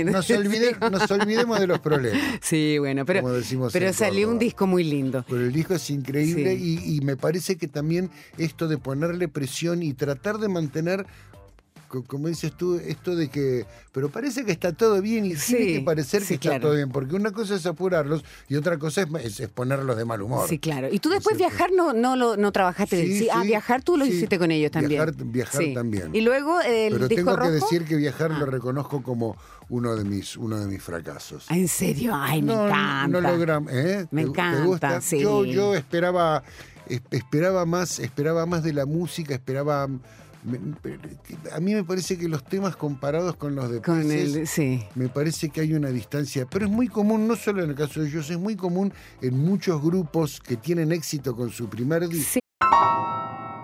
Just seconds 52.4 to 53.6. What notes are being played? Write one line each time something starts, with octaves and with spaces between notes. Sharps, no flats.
C6 E6
A#5 C#6
A#5 C#6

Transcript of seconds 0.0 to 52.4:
nos, olvide- nos olvidemos de los problemas. Sí, bueno, pero, pero salió un disco muy lindo. Pero el disco es increíble Sí. y, y me parece que también esto de ponerle presión y tratar de mantener, como dices tú, esto de que, pero parece que está todo bien y Sí, tiene que parecer sí, que está todo bien, porque una cosa es apurarlos y otra cosa es, es, ponerlos de mal humor. Sí, claro. Y tú después viajar no, no, lo, no trabajaste. Sí, Sí, ah, viajar tú lo hiciste con ellos también. Viajar- viajar también. Y luego el Pero disco tengo rojo. que decir que viajar lo Ah. reconozco como uno de mis, uno de mis fracasos. ¿En serio? Ay, me no, encanta. No logramos, ¿eh? Me ¿Te- te encanta, gusta? sí. Yo, yo esperaba, es- esperaba más, esperaba más de la música, esperaba. A mí me parece que los temas comparados con los de Con Peces, el, sí. me parece que hay una distancia, pero es muy común, no solo en el caso de ellos, es muy común en muchos grupos que tienen éxito con su primer disco.